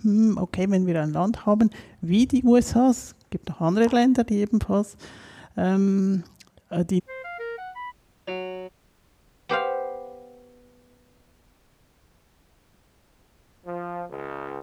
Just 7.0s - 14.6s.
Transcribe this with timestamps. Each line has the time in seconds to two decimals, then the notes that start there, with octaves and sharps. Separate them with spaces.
7.09 C5
7.24 F5
7.39 A#4
7.58 F#5
7.76 B5
8.28 F#3
9.49 B3 G4 C5 F5
13.65 F3
14.09 C#2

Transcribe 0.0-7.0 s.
hm, okay, wenn wir ein Land haben wie die USA, es gibt noch andere Länder, die ebenfalls ähm, äh, die